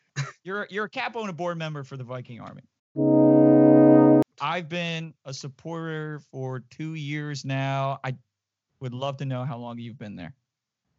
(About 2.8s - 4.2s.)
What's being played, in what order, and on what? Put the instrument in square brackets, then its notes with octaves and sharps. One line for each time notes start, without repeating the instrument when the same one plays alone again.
[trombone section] C#3 B3 D#4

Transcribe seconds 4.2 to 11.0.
I've been a supporter for two years now. I would love to know how long you've been there.